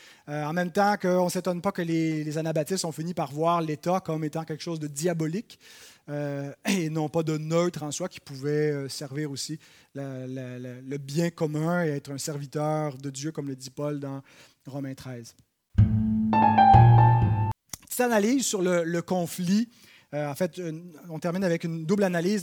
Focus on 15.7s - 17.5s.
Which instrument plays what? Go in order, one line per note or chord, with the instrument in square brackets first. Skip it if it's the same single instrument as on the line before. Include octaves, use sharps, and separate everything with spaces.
[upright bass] A2
[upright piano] A5
G#5
G5
[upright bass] A#2 [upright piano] G#5
[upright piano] A5
[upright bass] G#2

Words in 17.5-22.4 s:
Petite analyse sur le conflit en fait, on termine avec une double analyse.